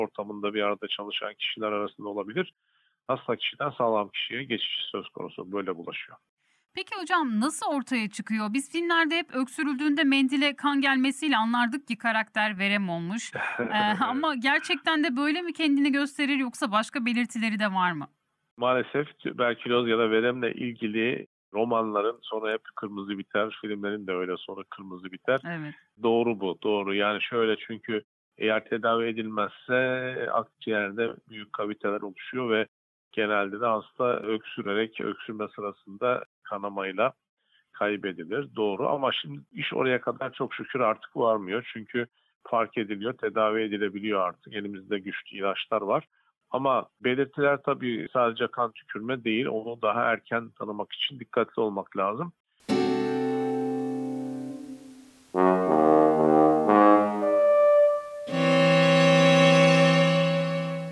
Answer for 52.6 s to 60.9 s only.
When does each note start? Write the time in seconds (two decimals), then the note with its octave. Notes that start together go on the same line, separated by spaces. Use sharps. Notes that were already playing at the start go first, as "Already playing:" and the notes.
52.69 C3 C4 D4 F#4 A4
55.35 F#2
55.67 D#2
56.17 D#2
56.66 G#2
57.22 D5
58.31 E3 C4 C#5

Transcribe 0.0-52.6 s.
ortamında bir arada çalışan kişiler arasında olabilir hasta kişiden sağlam kişiye geçiş söz konusu. Böyle bulaşıyor. Peki hocam nasıl ortaya çıkıyor? Biz filmlerde hep öksürüldüğünde mendile kan gelmesiyle anlardık ki karakter verem olmuş. ee, ama gerçekten de böyle mi kendini gösterir yoksa başka belirtileri de var mı? Maalesef tüberküloz ya da veremle ilgili romanların sonra hep kırmızı biter, filmlerin de öyle sonra kırmızı biter. Evet. Doğru bu, doğru. Yani şöyle çünkü eğer tedavi edilmezse akciğerde büyük kaviteler oluşuyor ve genelde de hasta öksürerek öksürme sırasında kanamayla kaybedilir. Doğru ama şimdi iş oraya kadar çok şükür artık varmıyor. Çünkü fark ediliyor, tedavi edilebiliyor artık. Elimizde güçlü ilaçlar var. Ama belirtiler tabii sadece kan tükürme değil, onu daha erken tanımak için dikkatli olmak lazım.